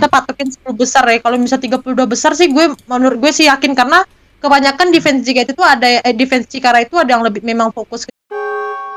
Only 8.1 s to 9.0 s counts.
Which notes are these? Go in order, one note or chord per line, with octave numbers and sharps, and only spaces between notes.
G#4 C#5 G5